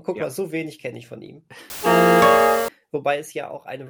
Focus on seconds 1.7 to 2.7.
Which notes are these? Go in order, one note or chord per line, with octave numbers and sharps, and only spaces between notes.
F3 A#3 E4 G#4
C#5 D5